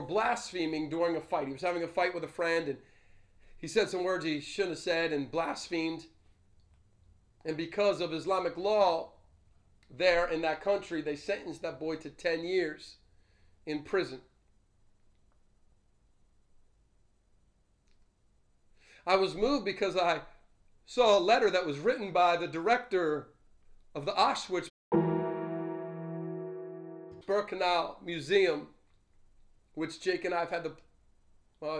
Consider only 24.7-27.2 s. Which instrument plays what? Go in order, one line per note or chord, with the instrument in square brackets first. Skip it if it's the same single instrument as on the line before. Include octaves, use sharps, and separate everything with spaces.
[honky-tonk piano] E3 F#3 A#4 A#5